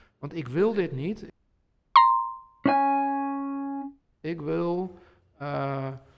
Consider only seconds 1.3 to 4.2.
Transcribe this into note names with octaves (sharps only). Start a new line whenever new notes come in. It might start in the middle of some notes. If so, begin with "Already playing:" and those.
A#5 C6
C#4 D4 G#5